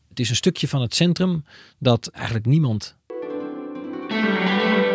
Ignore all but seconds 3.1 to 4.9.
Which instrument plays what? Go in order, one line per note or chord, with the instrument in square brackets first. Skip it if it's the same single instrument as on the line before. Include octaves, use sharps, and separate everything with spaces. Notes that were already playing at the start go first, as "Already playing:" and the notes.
Already playing: [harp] E4 F#4 A4 B4
D4
C4
C4
C4
E4
F#4
G4
[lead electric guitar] A3 [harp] A4
[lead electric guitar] G3
F#3
[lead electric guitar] G3 [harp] B4
[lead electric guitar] A3 [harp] A4
[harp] B4
[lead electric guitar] G3 [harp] A4